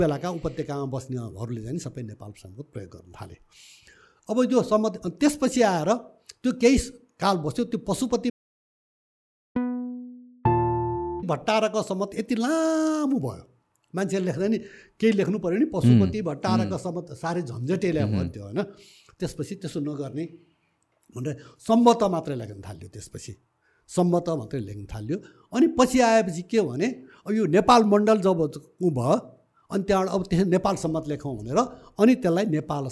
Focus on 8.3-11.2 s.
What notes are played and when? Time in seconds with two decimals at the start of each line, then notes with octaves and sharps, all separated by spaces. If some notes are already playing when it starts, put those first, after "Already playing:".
9.56 B3
10.45 D#2 A#2 F4 A5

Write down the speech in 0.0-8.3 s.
बेलाका उपत्यकामा बस्नेहरूले चाहिँ सबै नेपाल सम्मत प्रयोग गर्न थाले। अब त्यो सम्मत त्यसपछि आएर त्यो केही काल बस्यो त्यो पशुपति